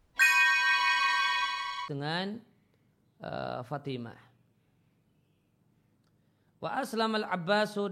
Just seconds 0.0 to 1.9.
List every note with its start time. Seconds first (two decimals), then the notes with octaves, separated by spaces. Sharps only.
0.19 B5 C#6 G6 A#6 D#7